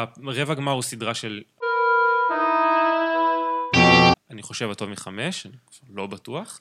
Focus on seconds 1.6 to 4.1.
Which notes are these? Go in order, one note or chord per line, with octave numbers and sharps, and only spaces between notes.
A#4 B4
D#4 E4
B4
F2 B2 G4 C#5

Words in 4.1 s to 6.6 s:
אני חושב, הטוב מחמש, אני לא בטוח.